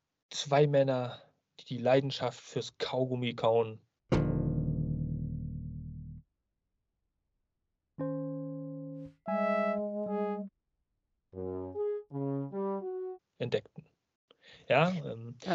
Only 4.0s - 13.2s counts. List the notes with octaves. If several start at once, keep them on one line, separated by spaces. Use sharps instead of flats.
D#1 D3 D#3 F3
D#3 C#4 C5
G3 G#3 E5 G#5
G3 G#4
F#2
G#4
C#3
G3
F#4